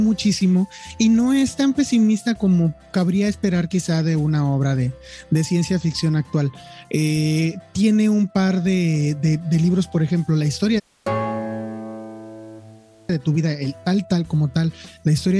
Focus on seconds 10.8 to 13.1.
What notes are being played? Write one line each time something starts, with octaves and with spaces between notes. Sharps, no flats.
A2 G#4 C#5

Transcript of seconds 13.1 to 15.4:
de tu vida, el tal, tal como tal, La historia